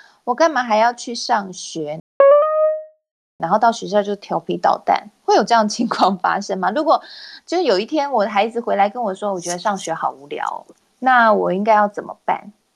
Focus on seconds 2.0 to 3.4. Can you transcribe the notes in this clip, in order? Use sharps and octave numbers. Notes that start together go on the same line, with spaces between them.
C#5
D5
D#5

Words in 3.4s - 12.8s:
然后到学校就调皮捣蛋，会有这样情况发生吗？如果就是有一天我的孩子回来跟我说，我觉得上学好无聊，那我应该要怎么办？